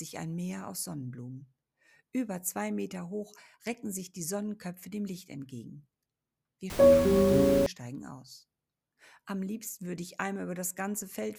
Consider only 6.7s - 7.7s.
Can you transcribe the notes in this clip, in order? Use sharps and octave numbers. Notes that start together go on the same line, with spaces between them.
E2 C#5
G3
C#3